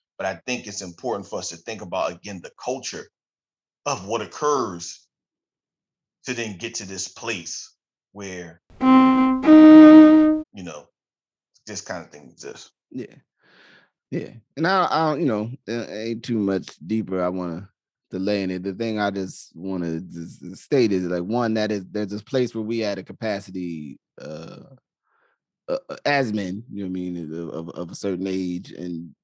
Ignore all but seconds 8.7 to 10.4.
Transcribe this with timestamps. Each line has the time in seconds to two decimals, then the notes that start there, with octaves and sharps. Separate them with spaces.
8.83 C4
9.44 D#4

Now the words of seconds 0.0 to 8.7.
but I think it's important for us to think about again the culture of what occurs to then get to this place where,